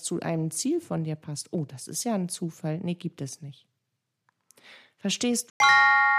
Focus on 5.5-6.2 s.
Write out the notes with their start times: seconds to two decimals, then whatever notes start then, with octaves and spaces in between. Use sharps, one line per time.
5.60 G#5 C#6 F6 C7
5.69 A#6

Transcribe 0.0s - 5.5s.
zu einem Ziel von dir passt? Oh, das ist ja ein Zufall. Nee, gibt es nicht. Verstehst